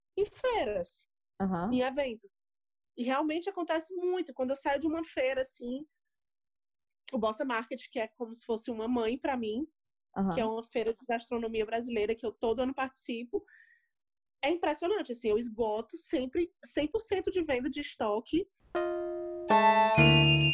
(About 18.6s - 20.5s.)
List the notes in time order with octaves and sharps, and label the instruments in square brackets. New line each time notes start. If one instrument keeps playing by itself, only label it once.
[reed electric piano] F4 D#5
[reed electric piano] G#3 [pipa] A3 [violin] A5
[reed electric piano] D2 [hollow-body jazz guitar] D3 A#3 E4 [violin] D#7 F7